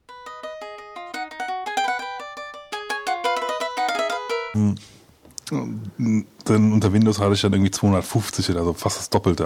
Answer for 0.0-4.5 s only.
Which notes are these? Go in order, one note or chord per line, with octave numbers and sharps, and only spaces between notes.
B4
D#5
D#5
G#4
D#5
F4
D#4 F#5
D#4
F#5
F#4
G#4 G#5
G5
B4 F#5
B4 G5
D5
D5
D5
G#4 G#5
C#5 G#5
F4 F#5
B4 F5
E5
B4
D#5
B4 E5
D#4 F#5
F5
G#4 E5
B4 F5
A#4 E5